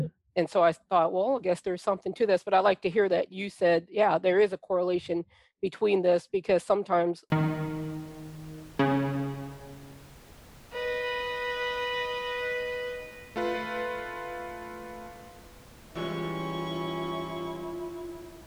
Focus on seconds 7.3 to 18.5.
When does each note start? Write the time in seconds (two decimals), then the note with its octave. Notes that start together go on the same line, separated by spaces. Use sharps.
7.32 D#3
8.79 C#3
10.73 B4 D#5
13.36 A3 F4 B4
15.95 E3 G3 G#3 C#4 E4 F4 C#6